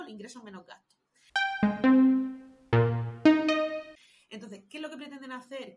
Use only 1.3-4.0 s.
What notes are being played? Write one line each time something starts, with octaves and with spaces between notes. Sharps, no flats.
G5
G#3
C4
A#2
D#4
D#5